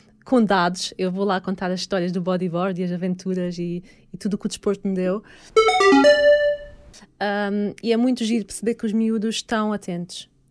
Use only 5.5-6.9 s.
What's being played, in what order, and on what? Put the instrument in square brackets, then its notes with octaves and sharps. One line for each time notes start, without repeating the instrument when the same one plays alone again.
[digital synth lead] A4
F#5
G4
C#4
D5